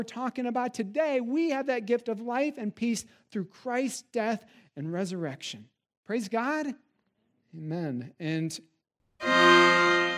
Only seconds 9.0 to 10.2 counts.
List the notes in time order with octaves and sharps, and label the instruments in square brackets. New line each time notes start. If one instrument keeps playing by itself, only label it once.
[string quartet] F3 C4 F4 C5 D#5